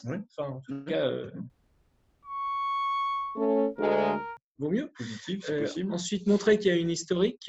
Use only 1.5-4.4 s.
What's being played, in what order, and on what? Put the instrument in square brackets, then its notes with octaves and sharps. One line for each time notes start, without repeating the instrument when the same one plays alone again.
[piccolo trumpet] C#6
[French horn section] A3 C#4 A4
[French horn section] D2 G#3 G#4 [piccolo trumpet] A#4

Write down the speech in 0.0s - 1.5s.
Enfin, en tout cas, euh,